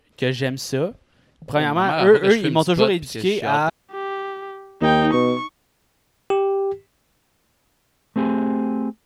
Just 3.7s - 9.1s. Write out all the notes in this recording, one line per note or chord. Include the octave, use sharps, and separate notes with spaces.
G4
D#2 D#4 G5
B2 C#6
G4
A3 C4 G4 G#4